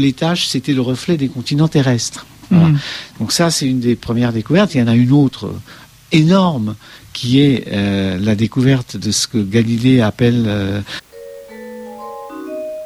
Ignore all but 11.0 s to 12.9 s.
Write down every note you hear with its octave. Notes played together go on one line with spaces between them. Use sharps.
A#4 C#5
A3 A4 B4 A5
D5 G#5
A#4 C#5 G#5 C6
C4 C#4 D#4 F#4
D#5